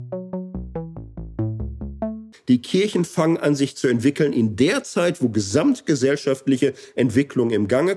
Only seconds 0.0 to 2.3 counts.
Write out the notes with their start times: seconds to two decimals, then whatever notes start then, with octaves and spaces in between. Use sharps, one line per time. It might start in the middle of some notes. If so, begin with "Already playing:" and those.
Already playing: B2
0.12 F#3
0.33 F#3
0.55 B1
0.75 E3
0.97 A1
1.17 A1
1.39 A2
1.60 C#2
1.81 C#2
2.02 A3